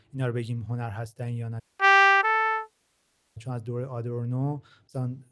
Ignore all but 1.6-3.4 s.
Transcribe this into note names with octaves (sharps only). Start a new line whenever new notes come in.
G4
A4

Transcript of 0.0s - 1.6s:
اینا رو بگیم هنر هستن یا نه.